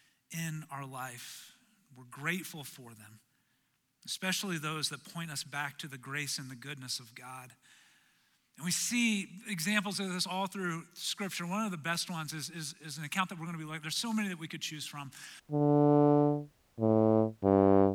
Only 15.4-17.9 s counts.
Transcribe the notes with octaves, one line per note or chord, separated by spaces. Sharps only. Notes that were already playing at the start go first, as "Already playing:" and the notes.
D3
A2
G2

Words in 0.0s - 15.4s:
in our life. We're grateful for them, especially those that point us back to the grace and the goodness of God. And we see examples of this all through Scripture. One of the best ones is, is, is an account that we're going to be like, there's so many that we could choose from.